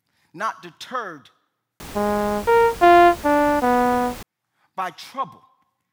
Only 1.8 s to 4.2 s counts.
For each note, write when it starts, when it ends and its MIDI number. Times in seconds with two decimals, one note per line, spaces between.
1.96 2.39 56
2.47 2.69 70
2.82 3.10 65
3.25 3.58 62
3.62 4.10 59